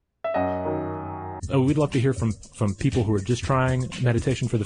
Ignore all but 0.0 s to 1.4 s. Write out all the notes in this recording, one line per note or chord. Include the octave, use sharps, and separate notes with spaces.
E5
F#2 D#5 F#5
D#3 F#3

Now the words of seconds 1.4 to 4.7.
Oh, we'd love to hear from from people who are just trying meditation for the